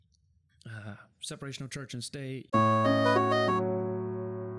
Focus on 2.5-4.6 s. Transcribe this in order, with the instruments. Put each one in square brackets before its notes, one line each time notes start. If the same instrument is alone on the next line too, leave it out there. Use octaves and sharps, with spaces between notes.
[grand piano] A2 [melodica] C#5
[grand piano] C#4 [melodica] D#5
[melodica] B4
[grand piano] F#4 [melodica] C#5
[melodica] D#5
[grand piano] F#3 [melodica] C#5